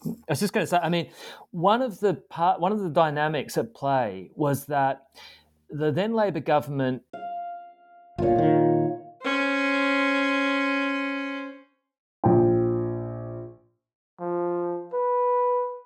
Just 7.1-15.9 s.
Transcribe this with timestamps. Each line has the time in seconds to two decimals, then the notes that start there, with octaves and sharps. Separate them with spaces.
7.13 F5
8.18 G1 A#2 F4 C#5
8.36 A#2 D#3
9.23 C#4 C5
12.24 A#1 G5
14.20 F3
14.93 B4